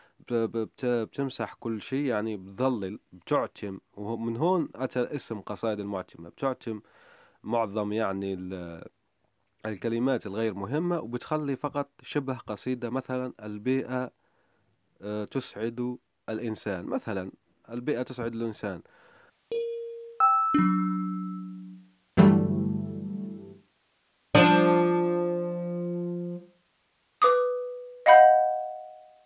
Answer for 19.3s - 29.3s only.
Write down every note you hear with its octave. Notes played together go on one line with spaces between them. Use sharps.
A#4
G5 E6
F#3 D4
G2 D3 E3 F#3 G3 A3
F3 D4
B4 D6 D#6
D#5 F5 F#5 B5 G6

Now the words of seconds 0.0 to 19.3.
بتمسح كل شيء يعني بتظلل بتعتم ومن هون أتى اسم قصائد المعتمة. بتعتم معظم يعني الكلمات الغير مهمة وبتخلي فقط شبه قصيدة مثلا البيئة آه، تسعد الإنسان. مثلا البيئة تسعد الإنسان.